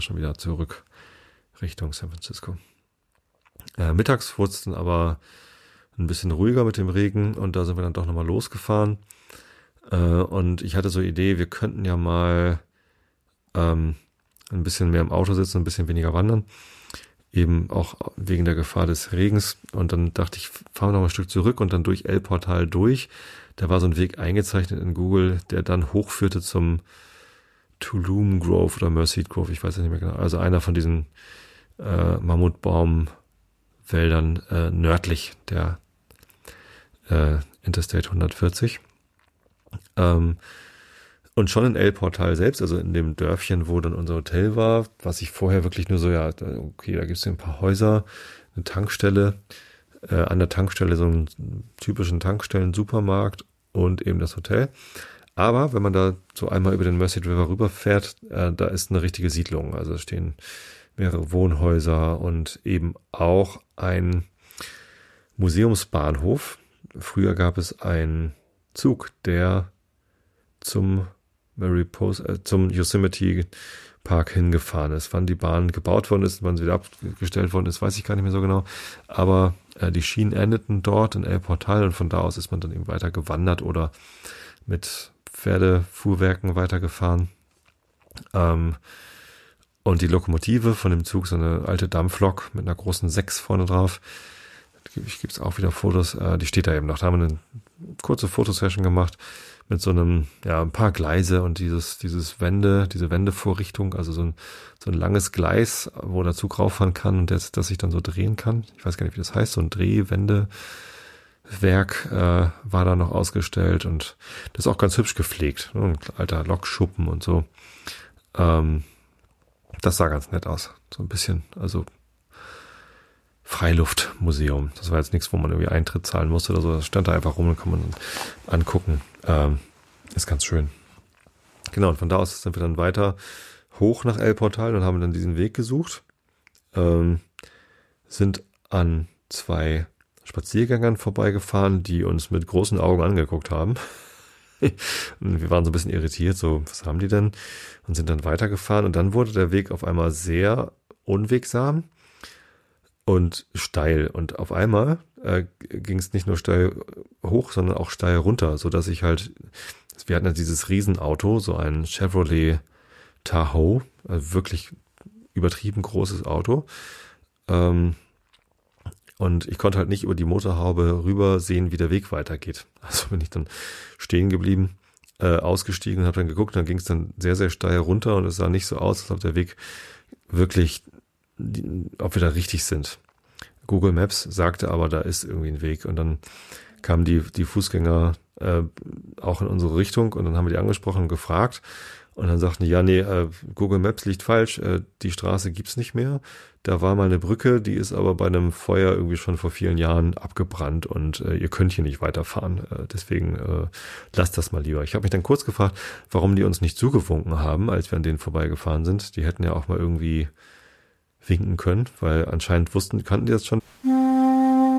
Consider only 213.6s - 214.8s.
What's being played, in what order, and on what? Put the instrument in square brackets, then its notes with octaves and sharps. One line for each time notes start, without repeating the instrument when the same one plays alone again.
[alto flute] C4